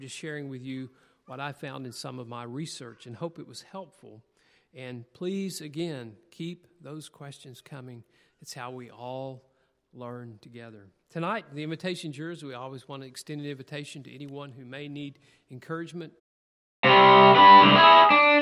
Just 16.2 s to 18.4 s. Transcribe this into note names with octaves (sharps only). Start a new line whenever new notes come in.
C3 G3
G3 B4
C2 D3
E4 G#4
D4